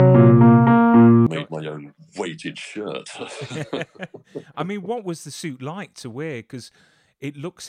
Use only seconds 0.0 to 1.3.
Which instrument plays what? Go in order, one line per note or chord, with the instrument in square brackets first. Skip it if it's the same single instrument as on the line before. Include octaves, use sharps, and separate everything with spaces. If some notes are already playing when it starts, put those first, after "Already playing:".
Already playing: [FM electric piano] C3 [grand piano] F#3
[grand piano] A#2
A#3
A#3
A#2